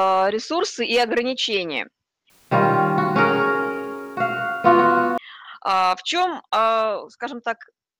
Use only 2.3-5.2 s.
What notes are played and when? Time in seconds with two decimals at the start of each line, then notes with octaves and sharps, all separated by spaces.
2.51 D#3 G3 C#4 F4
2.98 F#4
3.16 C#4 G#4 A#4
4.17 F#4 F5
4.64 B3 F4 F#4
4.79 F#4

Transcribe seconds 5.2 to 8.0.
А, в чем, а, скажем так,